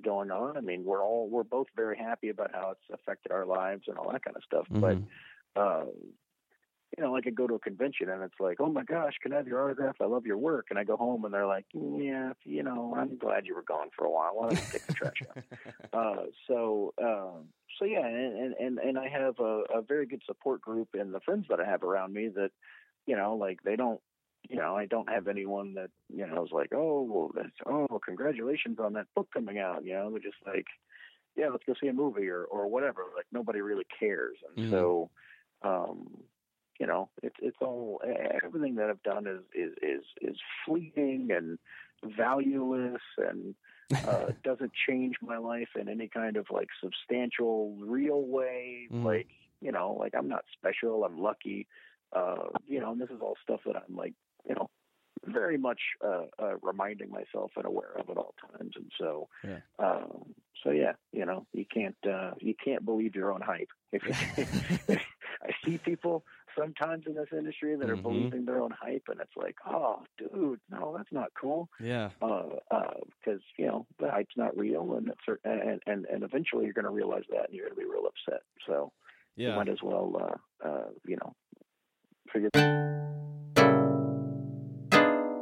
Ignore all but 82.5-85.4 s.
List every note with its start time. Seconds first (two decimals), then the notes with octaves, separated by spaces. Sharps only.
82.54 D3 F#5 G5 A5
83.56 A#2 C#3 F#3 G3 E4 A4
84.92 B3 D4 D#4 F4 G#4 E5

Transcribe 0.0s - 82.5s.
going on. I mean, we're all we're both very happy about how it's affected our lives and all that kind of stuff. But uh, you know, like I go to a convention and it's like, oh my gosh, can I have your autograph? I love your work. And I go home and they're like, yeah, you know, I'm glad you were gone for a while. Why don't you take the trash out? Uh, so, um, so yeah, and, and, and I have a, a very good support group and the friends that I have around me that, you know, like they don't, you know, I don't have anyone that, you know, is like, oh, well, that's, oh, well, congratulations on that book coming out. You know, they're just like, yeah, let's go see a movie or, or whatever. Like nobody really cares. And Mhm. so, um, you know, it's it's all everything that I've done is is is is fleeting and valueless and uh, doesn't change my life in any kind of like substantial, real way. Mhm. Like you know, like I'm not special. I'm lucky. Uh, you know, and this is all stuff that I'm like, you know, very much uh, uh, reminding myself and aware of at all times. And so, Yeah. um, so yeah, you know, you can't uh, you can't believe your own hype. If I see people sometimes in this industry that are Mhm. believing their own hype, and it's like, oh, dude, no, that's not cool. Yeah. Uh, uh, because you know the hype's not real, and it's and and and eventually you're going to realize that, and you're going to be real upset. So you might as well, uh, uh, you know, figure